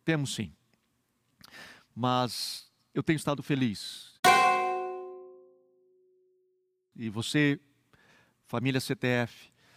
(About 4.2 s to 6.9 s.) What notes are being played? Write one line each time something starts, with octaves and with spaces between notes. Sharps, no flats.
F#4 C5 G5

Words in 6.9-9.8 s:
E você, família CTF,